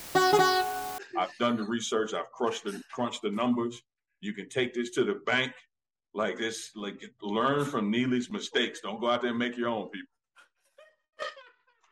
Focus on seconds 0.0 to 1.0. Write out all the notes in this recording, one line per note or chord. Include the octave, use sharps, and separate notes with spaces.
F#4
G#4
F#4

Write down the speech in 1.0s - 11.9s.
I've done the research. I've crushed the crunched the numbers. You can take this to the bank. Like this, like learn from Neely's mistakes. Don't go out there and make your own people.